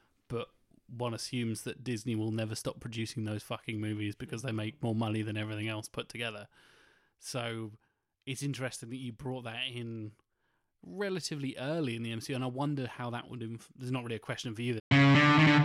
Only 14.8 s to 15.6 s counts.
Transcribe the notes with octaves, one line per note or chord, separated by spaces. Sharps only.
C#3
D3
D#3
D3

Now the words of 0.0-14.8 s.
But one assumes that Disney will never stop producing those fucking movies because they make more money than everything else put together. So it's interesting that you brought that in relatively early in the MCU, and I wonder how that would. Inf- There's not really a question for you.